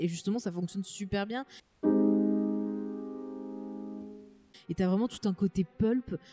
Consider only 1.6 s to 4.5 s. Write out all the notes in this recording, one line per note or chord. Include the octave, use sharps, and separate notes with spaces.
G#3 C4 D#4 G4